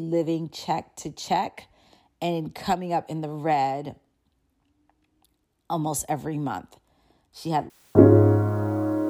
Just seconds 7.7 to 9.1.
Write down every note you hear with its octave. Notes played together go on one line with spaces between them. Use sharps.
G#2 G#3 C#4 F4